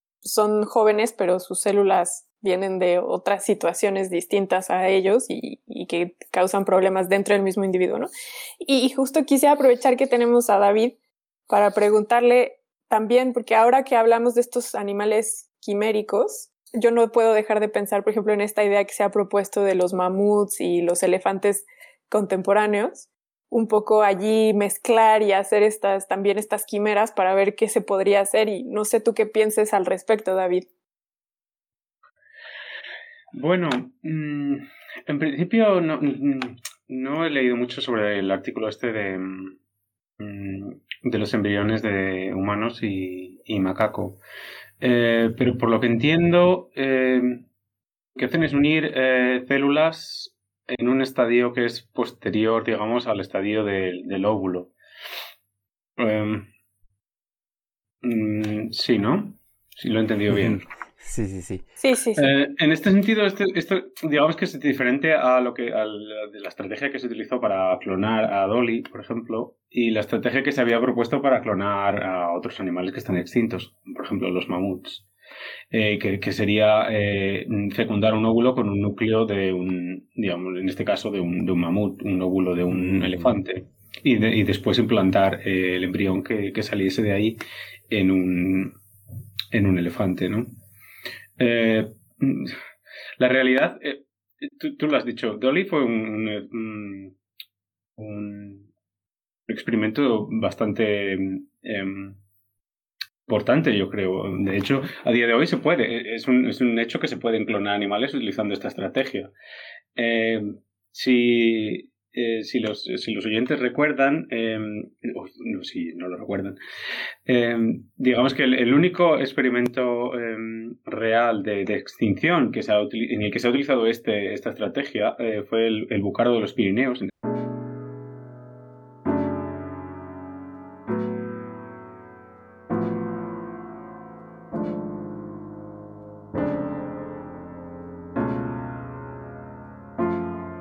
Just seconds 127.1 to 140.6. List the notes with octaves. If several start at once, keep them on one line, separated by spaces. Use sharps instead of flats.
B2 A3 D4 G#4
F#2 C#3 F#3 A3 D4
A2 F#3 B3
A1 A2 F3 B3 F#4
G#1 G#2 F3 A3 D4
F1 F2 C#3 G#3 D4
C#2 B2 A3 C#4 F4
F#2 F3 A3 F4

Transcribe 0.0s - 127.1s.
son jóvenes, pero sus células vienen de otras situaciones distintas a ellos y, que causan problemas dentro del mismo individuo, ¿no? Y, y justo quise aprovechar que tenemos a David para preguntarle también, porque ahora que hablamos de estos animales quiméricos, yo no puedo dejar de pensar, por ejemplo, en esta idea que se ha propuesto de los mamuts y los elefantes contemporáneos, un poco allí mezclar y hacer estas, también estas quimeras para ver qué se podría hacer y no sé tú qué pienses al respecto, David. Bueno, mmm, en principio no, no, he leído mucho sobre el artículo este de, mmm, de los embriones de humanos y, macaco. Eh, pero por lo que entiendo, eh, que hacen es unir eh, células en un estadio que es posterior, digamos, al estadio de, del óvulo. Mm, sí, ¿no? Sí, lo he entendido bien. Sí, sí, sí. Sí, sí, sí. Eh, en este sentido, este, esto, digamos que es diferente a lo que a la estrategia que se utilizó para clonar a Dolly, por ejemplo, y la estrategia que se había propuesto para clonar a otros animales que están extintos, por ejemplo, los mamuts. Eh, que, que, sería eh, fecundar un óvulo con un núcleo de un, digamos, en este caso de un, de un mamut, un óvulo de un mm. elefante, y, de, y, después implantar eh, el embrión que, que, saliese de ahí en un, en un elefante, ¿no? Eh, la realidad, eh, tú, lo has dicho, Dolly fue un, un, experimento bastante eh, importante, yo creo. De hecho, a día de hoy se puede, es un, es un hecho que se pueden clonar animales utilizando esta estrategia. Eh, si, eh, si, los, si los oyentes recuerdan, eh, no, si no lo recuerdan, eh, digamos que el, único experimento em, real de, extinción que se ha, en el que se ha utilizado este, esta estrategia eh, fue el, el, bucardo de los Pirineos en